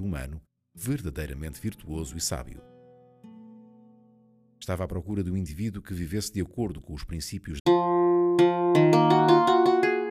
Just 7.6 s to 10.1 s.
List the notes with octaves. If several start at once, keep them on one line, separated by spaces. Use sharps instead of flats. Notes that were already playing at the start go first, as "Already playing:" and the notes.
F3
F3
D#3
A#3
F#4
F4
F#4
F#4
G#4